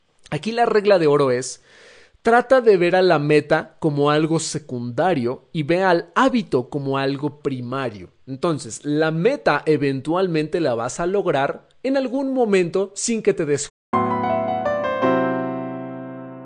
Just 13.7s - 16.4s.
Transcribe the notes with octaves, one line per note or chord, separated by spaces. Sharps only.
A2 F#3 B3 E4 C6
B5
F#5
E5
F#5
D5
C5
C3 F#3 C4 E4 C5